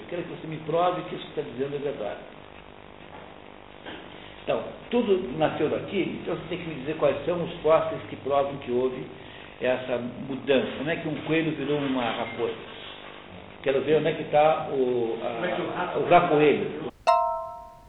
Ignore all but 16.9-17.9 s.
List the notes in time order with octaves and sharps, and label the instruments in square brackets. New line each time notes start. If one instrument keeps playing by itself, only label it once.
[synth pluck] E5 F5 A#5 C6 E6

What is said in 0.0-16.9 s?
Quero que você me prove que isso que está dizendo é verdade. Então, tudo nasceu daqui, então você tem que me dizer quais são os fósseis que provam que houve essa mudança. Como é que um coelho virou uma raposa? Quero ver onde é que está o, a, o rapoelho.